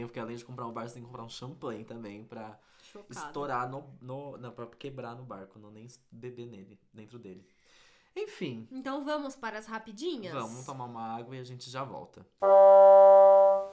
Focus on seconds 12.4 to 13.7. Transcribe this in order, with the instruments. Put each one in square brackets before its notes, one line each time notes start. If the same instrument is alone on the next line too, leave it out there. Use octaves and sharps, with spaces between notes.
[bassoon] G3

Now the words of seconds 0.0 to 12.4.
Porque além de comprar um barco, você tem que comprar um champanhe também pra Chocada. estourar no, no. Não, pra quebrar no barco, não nem beber nele, dentro dele. Enfim, Então vamos para as rapidinhas? vamos tomar uma água e a gente já volta.